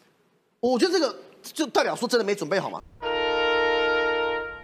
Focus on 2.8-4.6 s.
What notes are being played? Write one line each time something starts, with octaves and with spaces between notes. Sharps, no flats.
D#4 F4 A4 A#4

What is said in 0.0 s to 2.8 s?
我觉得这个就代表说真的没准备好嘛。